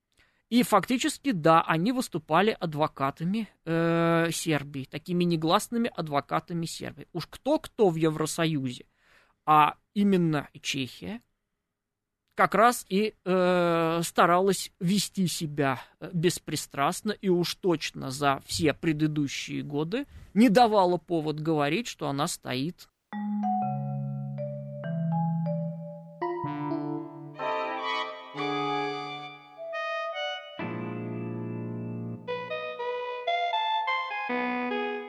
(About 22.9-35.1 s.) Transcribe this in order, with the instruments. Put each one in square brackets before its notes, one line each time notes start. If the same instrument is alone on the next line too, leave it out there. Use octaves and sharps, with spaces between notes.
[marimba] G#3
F#5
C#3
D5
E3
G#5
D5
[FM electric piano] F4 A#5 B5
[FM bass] D3
[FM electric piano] E4
[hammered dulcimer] C4 A4 [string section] E4 G4 D#5
[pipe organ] D#5 B5 C#6 [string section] D6
[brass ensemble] D3 G#4 [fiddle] F#5 D6
[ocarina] E5
[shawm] D#5
[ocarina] D5 [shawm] F#5
[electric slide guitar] A#2 F3 G#3 D4 E4
[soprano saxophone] B4
D#5
B4
F5
A5
C6
G#5
B3
G#4